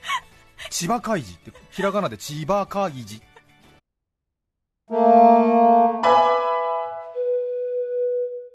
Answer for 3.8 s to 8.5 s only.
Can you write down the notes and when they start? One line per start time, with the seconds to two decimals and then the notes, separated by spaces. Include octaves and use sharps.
4.90 A3 A#3
6.03 B4 E5 G#5 B5 D6
7.14 B4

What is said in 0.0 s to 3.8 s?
千葉海事ってひらがなで千葉海事。